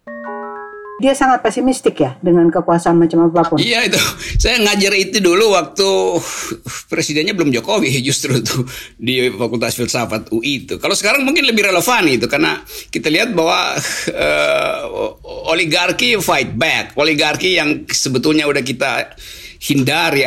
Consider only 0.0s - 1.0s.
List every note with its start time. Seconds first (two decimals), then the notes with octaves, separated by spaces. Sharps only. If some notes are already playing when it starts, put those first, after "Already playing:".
0.07 A#3 D5 C#6 A#6
0.24 G#4 G#5 B5 C#6 F#6
0.43 E6
0.56 G#6
0.73 G#4
0.85 C6